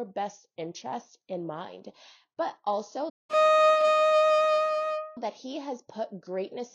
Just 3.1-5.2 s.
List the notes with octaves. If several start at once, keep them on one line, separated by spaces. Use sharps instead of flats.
D#5
D#5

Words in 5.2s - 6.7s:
that he has put greatness